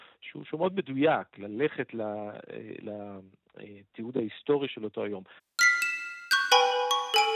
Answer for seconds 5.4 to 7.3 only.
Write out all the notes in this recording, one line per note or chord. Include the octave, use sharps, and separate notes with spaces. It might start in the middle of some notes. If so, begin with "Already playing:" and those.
F6 B6 C7
E7
C#6 F#6 G6
B4 G5 G#5 B5 C#6
C#6
A4 G#5 D7